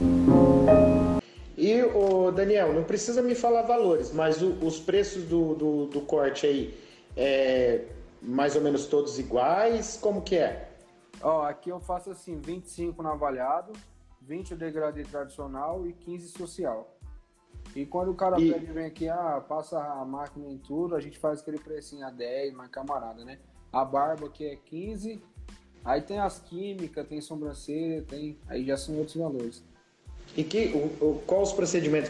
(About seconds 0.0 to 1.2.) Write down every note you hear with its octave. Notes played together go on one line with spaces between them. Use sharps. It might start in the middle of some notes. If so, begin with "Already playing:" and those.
Already playing: F2 F3
C#3 F3
F2 D#5